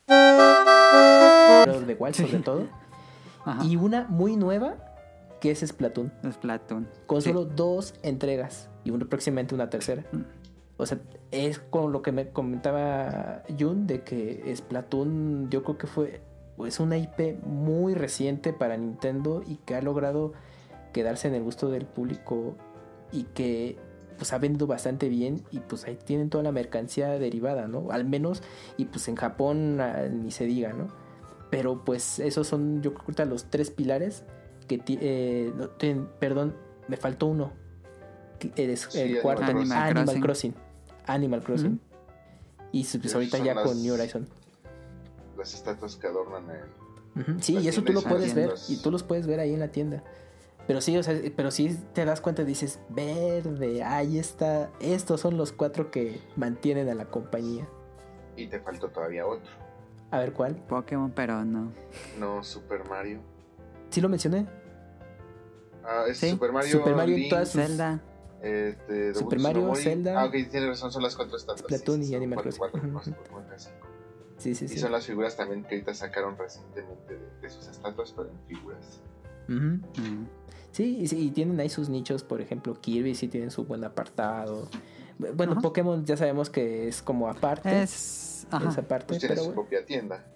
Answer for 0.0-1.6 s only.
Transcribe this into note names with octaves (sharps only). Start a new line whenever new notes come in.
C#4 G5
G4 E5
G4 E5
C#4
E4
A#3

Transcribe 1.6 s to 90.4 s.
Breath of the Wild sobre todo Ajá. y una muy nueva que es Splatoon Splatoon. con Sí. solo dos entregas y un- próximamente una tercera. Mm. O sea, es con lo que me comentaba Jun de que Splatoon yo creo que fue es una IP muy reciente para Nintendo y que ha logrado quedarse en el gusto del público y que pues ha vendido bastante bien y pues ahí tienen toda la mercancía derivada, ¿no? Al menos y pues en Japón ah, ni se diga, ¿no? Pero pues esos son yo creo que los tres pilares que eh, no, ten- perdón, me faltó uno. Sí, el Animal cuarto Crossing. Animal, Animal Crossing. Y pues ahorita ya las- con New Horizon. Las estatuas que adornan el... Sí, y eso tú lo puedes ver. las- Y tú los puedes ver ahí en la tienda. Pero sí, o sea, pero sí te das cuenta y dices, verde, ahí está. Estos son los cuatro que mantienen a la compañía. Y te faltó todavía otro. A ver cuál. Pokémon, pero no. No, Super Mario. ¿Sí lo mencioné? Ah, es Sí. Super Mario, Super Mario en todas sus- Zelda. Este, Super Mario. Zelda. Ah, ok, tiene razón, son las cuatro estatuas. Splatoon y son Animal Crossing. cuatro, Ujú. cuatro, cuatro, cinco. Sí, sí, Y sí. son las figuras también que ahorita sacaron recientemente de, de sus estatuas, pero en figuras. Mm. Sí, y, sí, y tienen ahí sus nichos, por ejemplo, Kirby sí tienen su buen apartado. Bueno, Ajá. Pokémon ya sabemos que es como aparte. Es. Ajá. Esa parte, Pues tiene pero su propia tienda.